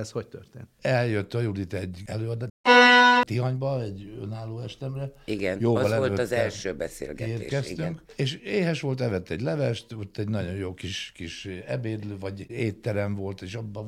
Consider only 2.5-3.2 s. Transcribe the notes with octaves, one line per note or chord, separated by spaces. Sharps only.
B3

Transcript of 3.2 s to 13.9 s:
Tihanyba, egy önálló estemre. Igen, Jóval az volt az első beszélgetés. Érkeztünk, Igen. és éhes volt, evett egy levest, ott egy nagyon jó kis, kis ebédlő, vagy étterem volt, és abban